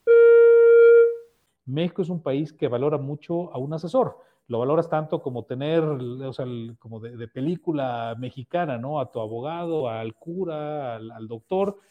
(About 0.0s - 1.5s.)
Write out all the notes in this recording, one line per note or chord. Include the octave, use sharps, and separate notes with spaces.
A#4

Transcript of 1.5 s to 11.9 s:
México es un país que valora mucho a un asesor lo valoras tanto como tener, o sea, como de, película mexicana, ¿no? A tu abogado, al cura, al, doctor.